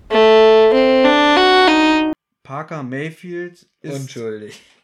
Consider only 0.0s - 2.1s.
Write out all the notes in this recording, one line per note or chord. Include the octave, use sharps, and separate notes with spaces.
A3
C4
D4
F#4
D#4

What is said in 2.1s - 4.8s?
Parker Mayfield ist. Unschuldig.